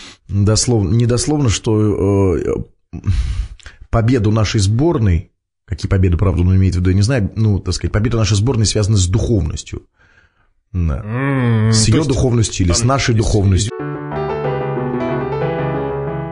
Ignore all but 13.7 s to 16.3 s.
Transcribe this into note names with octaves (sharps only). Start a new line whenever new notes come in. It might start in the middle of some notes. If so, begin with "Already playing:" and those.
Already playing: F#4 A4
D3
D3
D2 G4
D2 A4
C#2 G4 B4
C#2
B2
B2
E4
C#2 F#4
C#2 G4
A4
E3 G4 B4
C#2
C#3
C#2
E3